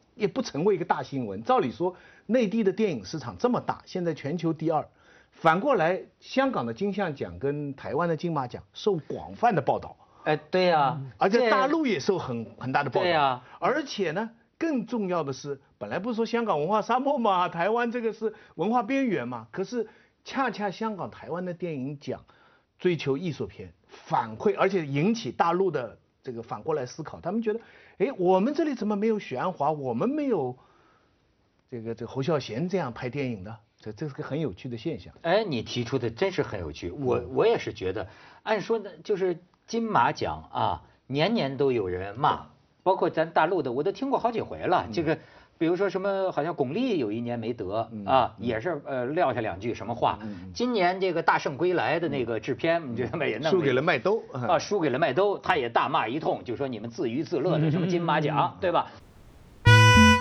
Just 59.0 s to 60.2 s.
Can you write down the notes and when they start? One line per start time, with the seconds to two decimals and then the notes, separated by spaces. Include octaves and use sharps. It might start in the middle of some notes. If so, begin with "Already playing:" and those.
59.66 A2 B4
59.95 F2 A3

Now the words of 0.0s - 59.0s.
也不成为一个大新闻。照理说，内地的电影市场这么大，现在全球第二。反过来，香港的金像奖跟台湾的金马奖受广泛的报道。哎，对呀，而且大陆也受很很大的报道。对呀，而且呢，更重要的是，本来不是说香港文化沙漠嘛，台湾这个是文化边缘嘛。可是恰恰香港、台湾的电影奖追求艺术片，反馈而且引起大陆的。这个反过来思考，他们觉得，哎，我们这里怎么没有许鞍华？我们没有这个这侯孝贤这样拍电影的？这这是个很有趣的现象。哎，你提出的真是很有趣。我我也是觉得，按说呢，就是金马奖啊，年年都有人骂，包括咱大陆的，我都听过好几回了。这个。比如说什么，好像巩俐有一年没得啊，也是呃撂下两句什么话。今年这个大圣归来的那个制片， 你觉得也输给了麦兜啊，输给了麦兜，他也大骂一通，就说你们自娱自乐的什么金马奖，对吧？